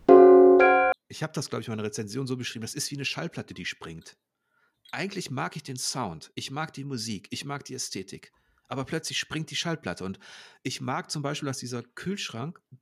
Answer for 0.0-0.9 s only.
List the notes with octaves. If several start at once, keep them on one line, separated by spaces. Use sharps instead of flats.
C#4 F#4 G#4 C5 F5
C5 F#5 F6 G#6 D7